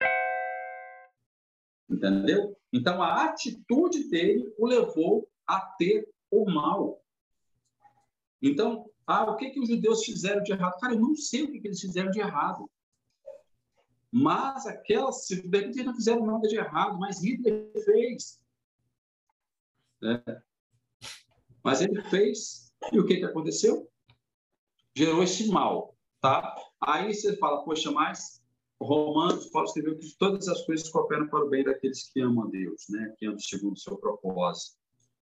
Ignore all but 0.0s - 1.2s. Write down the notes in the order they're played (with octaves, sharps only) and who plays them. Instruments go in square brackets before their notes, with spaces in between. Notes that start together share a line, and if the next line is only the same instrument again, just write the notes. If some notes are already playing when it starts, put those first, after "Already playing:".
[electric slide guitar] C5 E5 F#5